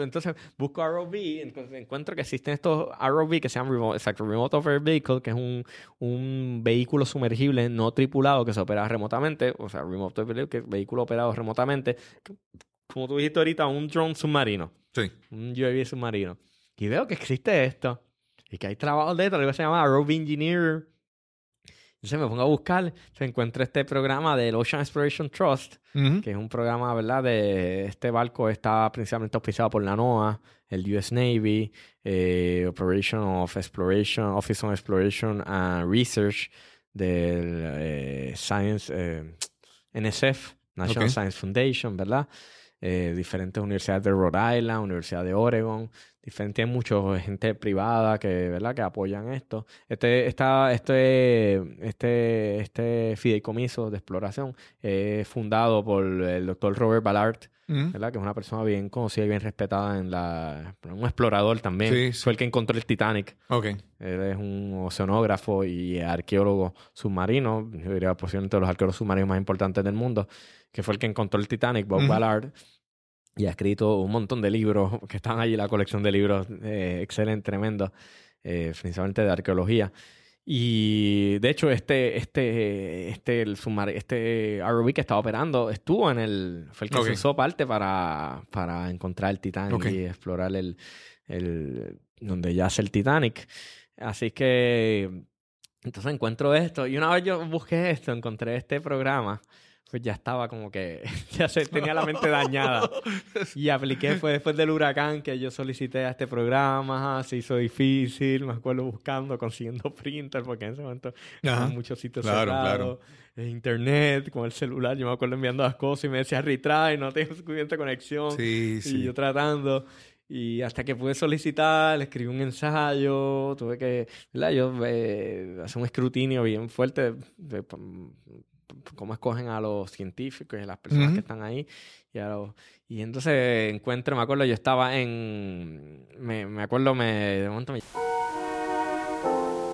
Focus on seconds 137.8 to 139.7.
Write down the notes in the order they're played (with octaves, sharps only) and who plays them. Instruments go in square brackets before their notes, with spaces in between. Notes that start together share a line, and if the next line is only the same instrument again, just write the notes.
[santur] A#4 B5 [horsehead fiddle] F#5
[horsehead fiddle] D#4 F#4
[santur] F3 C4 A4